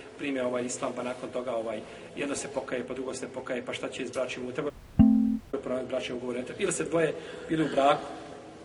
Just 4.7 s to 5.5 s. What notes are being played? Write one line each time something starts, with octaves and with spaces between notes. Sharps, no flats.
A3 C4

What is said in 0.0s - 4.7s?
prime ovaj islam, pa nakon toga ovaj, jedno se pokaje, pa drugo se ne pokaje, pa šta će iz bračnim ugovorom, treba